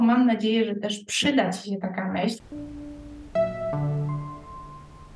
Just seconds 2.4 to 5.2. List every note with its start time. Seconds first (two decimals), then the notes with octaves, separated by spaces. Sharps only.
2.52 A1 D4
3.35 A#2 F#3 E5
3.73 D3
4.09 C6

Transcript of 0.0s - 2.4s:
Mam nadzieję, że też przyda Ci się taka myśl.